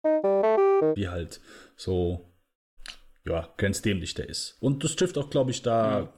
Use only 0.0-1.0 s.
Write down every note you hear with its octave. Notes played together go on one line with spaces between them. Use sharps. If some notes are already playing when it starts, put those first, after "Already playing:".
D#4
G3
A3
G4
D#3